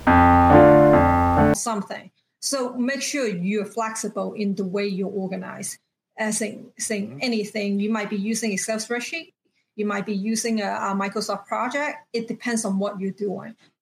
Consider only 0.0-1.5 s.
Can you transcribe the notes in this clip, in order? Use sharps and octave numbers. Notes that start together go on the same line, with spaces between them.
F2
D3 A3 D4 F4
F2
D3 A3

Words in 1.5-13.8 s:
something. So make sure you're flexible in the way you organize. As in saying mm-hmm. anything, you might be using Excel spreadsheet, you might be using a, a Microsoft project. It depends on what you're doing